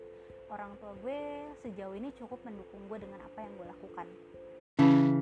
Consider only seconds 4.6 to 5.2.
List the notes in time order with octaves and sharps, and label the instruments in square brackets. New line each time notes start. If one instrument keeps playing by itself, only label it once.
[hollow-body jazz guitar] C#3 E3 [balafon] C#4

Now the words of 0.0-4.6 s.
orang tua gue sejauh ini cukup mendukung gue dengan apa yang gue lakukan.